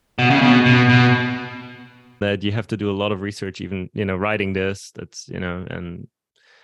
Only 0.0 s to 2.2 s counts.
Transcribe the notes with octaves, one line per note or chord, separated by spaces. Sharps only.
B2
C#3
B2
B2
B2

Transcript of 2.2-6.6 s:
that you have to do a lot of research, even you know, writing this, that's you know, and